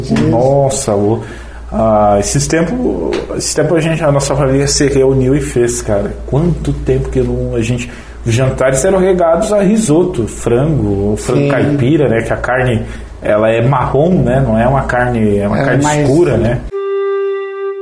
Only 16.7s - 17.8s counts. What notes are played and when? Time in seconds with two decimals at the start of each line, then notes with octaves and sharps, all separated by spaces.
16.72 G4